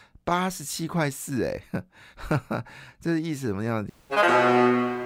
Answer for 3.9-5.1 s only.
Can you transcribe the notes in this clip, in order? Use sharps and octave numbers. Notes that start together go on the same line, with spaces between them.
C#3
G#3
F3
B2